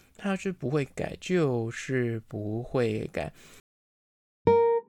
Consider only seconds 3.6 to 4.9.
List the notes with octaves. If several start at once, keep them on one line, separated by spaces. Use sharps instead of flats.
A#4